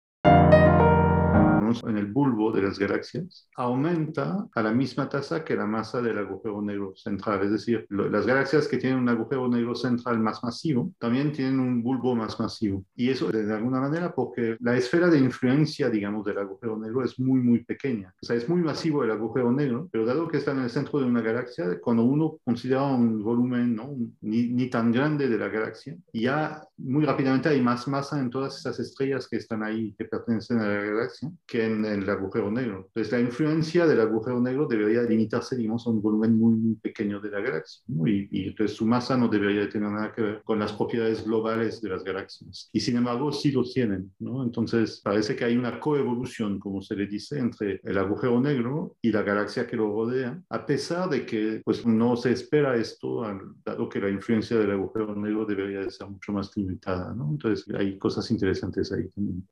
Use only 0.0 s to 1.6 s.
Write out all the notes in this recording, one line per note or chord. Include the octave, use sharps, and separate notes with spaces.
F1 F2 D3 F5
D#5
F4
A#4
A#1 G#2 D#3